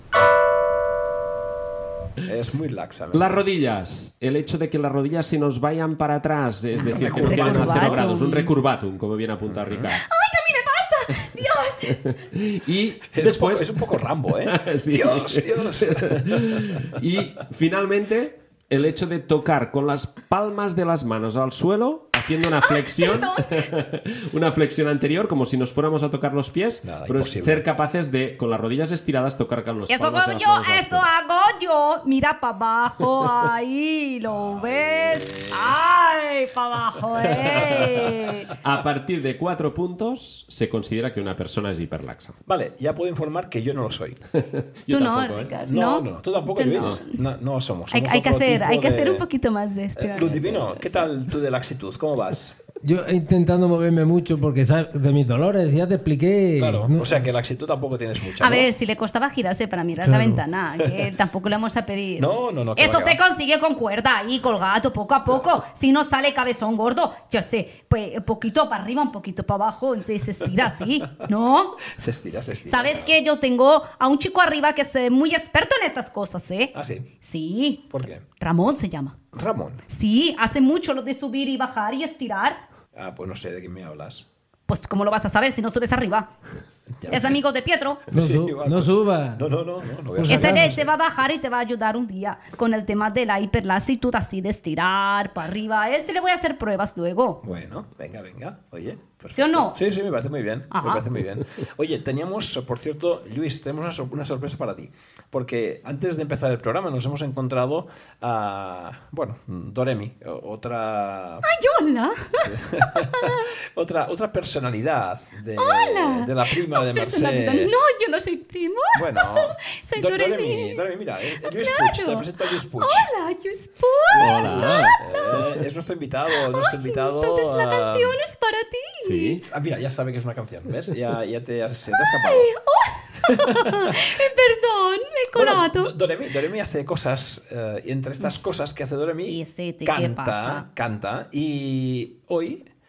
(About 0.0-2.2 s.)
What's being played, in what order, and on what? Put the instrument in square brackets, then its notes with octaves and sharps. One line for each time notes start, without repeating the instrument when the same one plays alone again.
[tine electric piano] B4 D5 E5 C#6 F#6